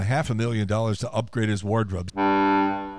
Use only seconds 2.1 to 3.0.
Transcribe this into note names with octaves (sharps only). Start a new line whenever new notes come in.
G2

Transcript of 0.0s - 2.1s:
half a million dollars to upgrade his wardrobe.